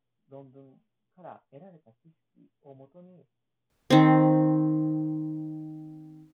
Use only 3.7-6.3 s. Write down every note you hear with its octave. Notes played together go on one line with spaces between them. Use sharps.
D#3 C4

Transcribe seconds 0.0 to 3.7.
論文から得られた知識をもとに、